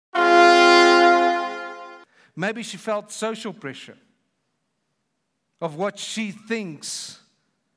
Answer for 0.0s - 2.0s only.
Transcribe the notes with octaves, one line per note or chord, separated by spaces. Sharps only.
G#3 C4 F4